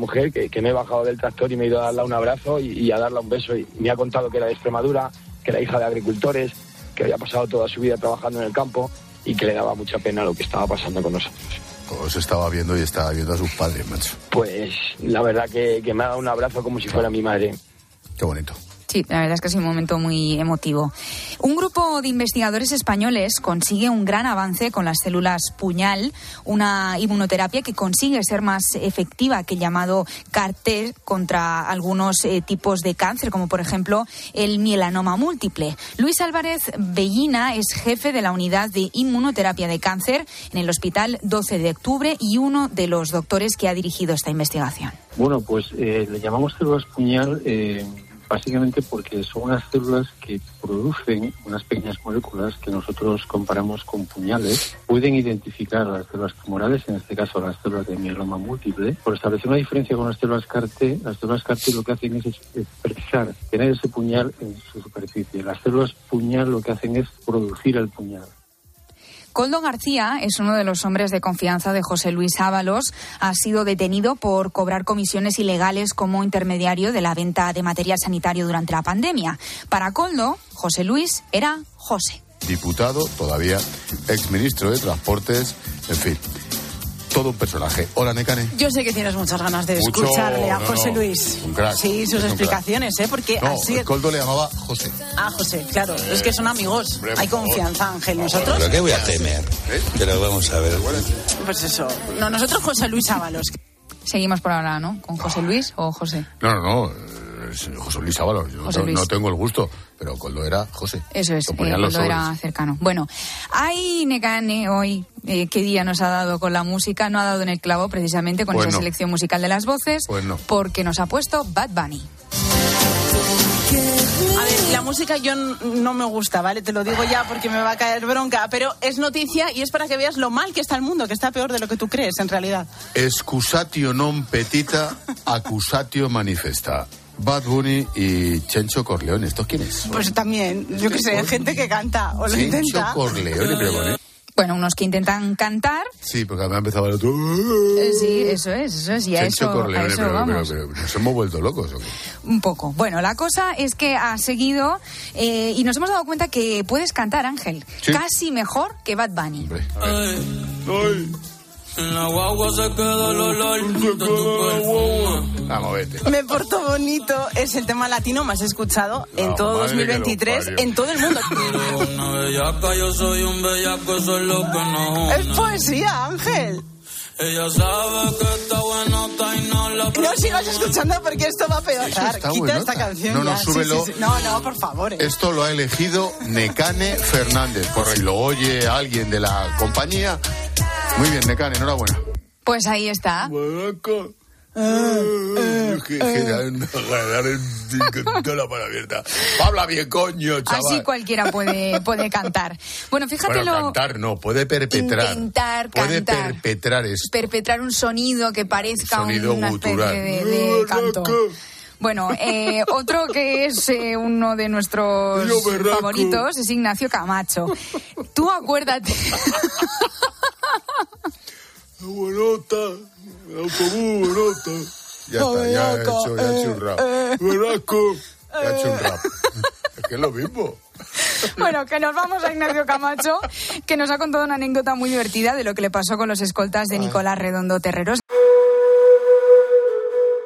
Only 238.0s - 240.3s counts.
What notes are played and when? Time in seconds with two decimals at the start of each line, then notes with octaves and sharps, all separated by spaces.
238.11 B4
239.66 A4
239.89 B4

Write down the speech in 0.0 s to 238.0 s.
mujer que, que me he bajado del tractor y me he ido a darle un abrazo y, y a darle un beso y me ha contado que era de Extremadura, que era hija de agricultores, que había pasado toda su vida trabajando en el campo y que le daba mucha pena lo que estaba pasando con nosotros. Os estaba viendo y estaba viendo a sus padres, macho. Pues la verdad que, que me ha dado un abrazo como si fuera mi madre. Qué bonito. Sí, la verdad es que ha sido un momento muy emotivo. Un grupo de investigadores españoles consigue un gran avance con las células puñal, una inmunoterapia que consigue ser más efectiva que el llamado CAR-T contra algunos eh, tipos de cáncer, como por ejemplo el mielanoma múltiple. Luis Álvarez Bellina es jefe de la unidad de inmunoterapia de cáncer en el Hospital 12 de Octubre y uno de los doctores que ha dirigido esta investigación. Bueno, pues eh, le llamamos células puñal eh, básicamente porque son unas células que producen unas pequeñas moléculas que nosotros comparamos con puñales. Pueden identificar las células tumorales, en este caso las células de mieloma múltiple. Por establecer una diferencia con las células CAR-T, las células CAR-T lo que hacen es expresar, tener ese puñal en su superficie. Las células puñal lo que hacen es producir el puñal. Coldo García es uno de los hombres de confianza de José Luis Ábalos. Ha sido detenido por cobrar comisiones ilegales como intermediario de la venta de material sanitario durante la pandemia. Para Coldo, José Luis era José. Diputado, todavía exministro de Transportes, en fin. Todo un personaje. Hola, Necane. Yo sé que tienes muchas ganas de Mucho, escucharle a no, José no, Luis. un crack, sí, sus explicaciones, ¿eh? Porque No, así. el Coldo le llamaba José. Ah, José, claro, es que son amigos. Hombre, Hay confianza, Ángel. Nosotros. ¿Pero qué voy a temer? Pero vamos a ver. Pues eso. No, nosotros José Luis Ábalos. Seguimos por ahora, ¿no? ¿Con José Luis o José? No, no, no. Es José Luis Ábalos. Yo no José tengo- Luis. no tengo el gusto, pero Coldo era José. Eso es, eh, Coldo era cercano. Bueno, hay Necane hoy, eh, qué día nos ha dado con la música, no ha dado en el clavo precisamente con Pues esa no. selección musical de las voces, Pues no. porque nos ha puesto Bad Bunny. A ver, la música yo no me gusta, ¿vale? Te lo digo ya porque me va a caer bronca, pero es noticia y es para que veas lo mal que está el mundo, que está peor de lo que tú crees en realidad. Excusatio non petita, accusatio manifesta. Bad Bunny y Chencho Corleone. ¿Estos quiénes? Pues también, yo qué sé, gente que canta o lo Chencho intenta. Corleone, pero con él. Bueno, unos que intentan cantar. Sí, porque me ha empezado el otro. eh, sí, eso es, eso es, y a Chencho eso, a Corleone, eso pero, pero, vamos. pero, nos hemos vuelto locos. ¿o qué? Un poco. Bueno, la cosa es que ha seguido eh, y nos hemos dado cuenta que puedes cantar, Ángel, Sí. casi mejor que Bad Bunny. En la guagua se queda el olor de tu perfume. Vamos, vete. Me porto bonito es el tema latino más escuchado en todo madre que lo 2023 parió. en todo el mundo. Pero una bellaca, yo soy un bellaco, eso es lo que nos Es une. poesía, Ángel. Ella sabe que está buenota y no la No sigas escuchando porque esto va a peor. Quita buenota. esta canción. No, no, ya. Sí, súbelo. sí, sí. No, no, por favor. eh. Esto lo ha elegido Necane Fernández. Por si lo oye alguien de la compañía. Muy bien, Necane, enhorabuena. Pues ahí está. Mano abierta. Habla bien, coño, chaval. Así cualquiera puede, puede cantar. Bueno, fíjate Bueno, lo. cantar no, puede perpetrar. Intentar puede cantar. perpetrar esto. perpetrar un sonido que parezca Sonido una especie gutural. de, de canto. Bueno, eh, otro que es eh, uno de nuestros favoritos es Ignacio Camacho. Tú acuérdate. Buenota, el autobús, buenota. Ya está, ya he hecho, ya he hecho un rap. Berraco. Ya he hecho un rap. Es que es lo mismo. Bueno, que nos vamos a Ignacio Camacho, que nos ha contado una anécdota muy divertida de lo que le pasó con los escoltas de Nicolás Redondo Terreros